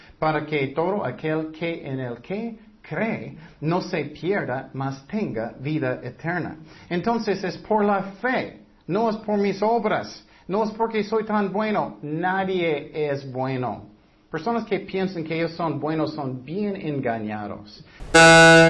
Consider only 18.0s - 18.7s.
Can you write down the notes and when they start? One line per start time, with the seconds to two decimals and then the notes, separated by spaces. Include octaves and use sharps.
18.15 E3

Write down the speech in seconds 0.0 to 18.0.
para que todo aquel que en el que cree no se pierda, mas tenga vida eterna. Entonces es por la fe, no es por mis obras, no es porque soy tan bueno, nadie es bueno. Personas que piensan que ellos son buenos son bien engañados.